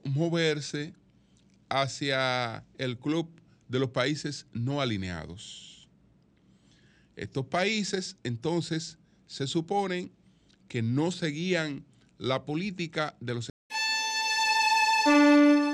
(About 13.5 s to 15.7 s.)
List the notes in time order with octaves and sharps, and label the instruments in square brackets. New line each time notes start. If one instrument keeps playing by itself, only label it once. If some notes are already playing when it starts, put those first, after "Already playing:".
[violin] A5
[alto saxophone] D4